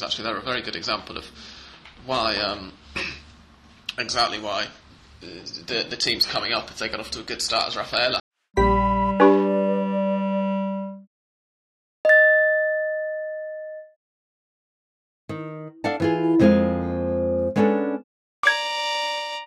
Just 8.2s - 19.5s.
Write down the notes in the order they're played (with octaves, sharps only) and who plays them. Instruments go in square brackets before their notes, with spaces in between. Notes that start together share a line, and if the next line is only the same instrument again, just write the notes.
[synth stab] A#1 G4 B6 [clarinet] G3 [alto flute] B5
[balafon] D4 G4 [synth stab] B4 [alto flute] D5
[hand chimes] D#5 A6
[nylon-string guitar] D#3
D4 A4 D5 F5 F#5 A5
E3 F4 G#4
F2 F3 G#3 A#3 G#4 F5
G#3 B3 C#4 D4 G4 A4
[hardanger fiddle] D5 A#5 [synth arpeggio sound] D6 G#6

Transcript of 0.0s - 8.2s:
Actually, they're a very good example of why um, exactly why uh, the the teams coming up, if they got off to a good start as Rafaela